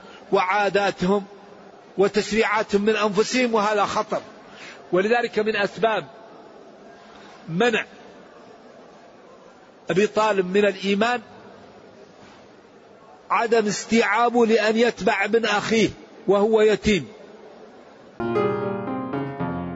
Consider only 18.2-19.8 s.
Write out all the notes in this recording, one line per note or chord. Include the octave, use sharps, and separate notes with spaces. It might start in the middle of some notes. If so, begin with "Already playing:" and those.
Already playing: A#2 F4
G3 G#4
G3
C4
C#3
F2